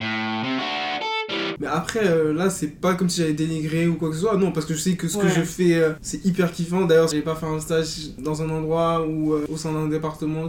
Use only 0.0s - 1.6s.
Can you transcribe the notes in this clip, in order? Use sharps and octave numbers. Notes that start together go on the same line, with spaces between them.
A2
C3
D4 F#4
A4
E3 G3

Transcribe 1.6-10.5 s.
Mais après, euh, là, c'est pas comme si j'avais dénigré ou quoi que ce soit, non, parce que je sais que ce que je fais, euh, c'est hyper kiffant. D'ailleurs, j'allais pas faire un stage dans un endroit ou euh, au sein d'un département